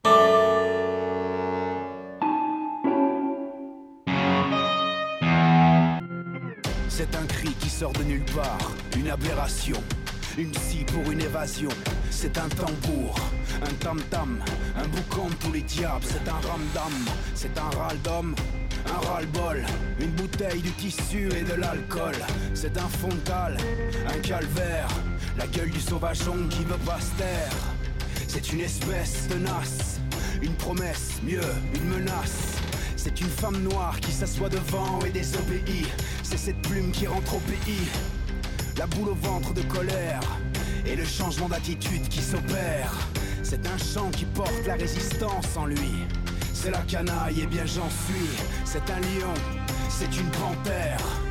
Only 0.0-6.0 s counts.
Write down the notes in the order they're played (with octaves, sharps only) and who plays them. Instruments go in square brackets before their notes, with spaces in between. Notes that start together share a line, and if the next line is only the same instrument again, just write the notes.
[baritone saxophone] F#2 [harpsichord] A3 [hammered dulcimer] D5
[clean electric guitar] D#4 G#5 A5
C#4 E4 F#4 C#5 G5 A5
[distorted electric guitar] F#2 C#3
D#5
E2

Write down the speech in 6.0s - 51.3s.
C'est un cri qui sort de nulle part, une aberration, une scie pour une évasion. C'est un tambour, un tam-tam, un boucan de tous les diables. C'est un ramdam, c'est un râle d'homme, un ras-le-bol, une bouteille du tissu et de l'alcool. C'est un frontal, un calvaire, la gueule du sauvageon qui veut pas se taire. C'est une espèce tenace, une promesse, mieux, une menace. C'est une femme noire qui s'assoit devant et désobéit. C'est cette plume qui rentre au pays. La boule au ventre de colère et le changement d'attitude qui s'opère. C'est un chant qui porte la résistance en lui. C'est la canaille et bien j'en suis. C'est un lion, c'est une panthère.